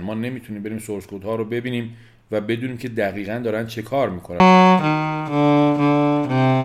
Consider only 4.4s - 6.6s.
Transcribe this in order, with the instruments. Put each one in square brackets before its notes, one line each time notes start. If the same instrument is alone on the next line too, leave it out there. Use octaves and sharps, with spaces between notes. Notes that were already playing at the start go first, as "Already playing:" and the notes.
Already playing: [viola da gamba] F#3
D#3
D3
D3
C3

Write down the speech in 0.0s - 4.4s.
ما نمی‌تونیم بریم سورس کد ها رو ببینیم و بدونیم که دقیقا دارن چه کار می‌کنن.